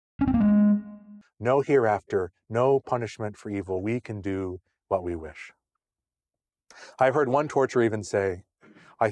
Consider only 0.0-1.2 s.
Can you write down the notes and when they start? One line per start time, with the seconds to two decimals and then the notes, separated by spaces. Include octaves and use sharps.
0.21 C#4
0.27 C4
0.34 A#3
0.40 G#3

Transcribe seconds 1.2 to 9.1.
no hereafter, no punishment for evil. We can do what we wish. I've heard one torturer even say, I